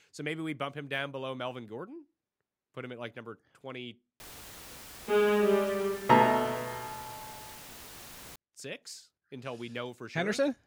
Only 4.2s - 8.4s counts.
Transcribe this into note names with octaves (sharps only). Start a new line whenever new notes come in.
G#3
G3
B2 A3 A#5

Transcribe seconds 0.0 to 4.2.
So maybe we bump him down below Melvin Gordon, put him at like number twenty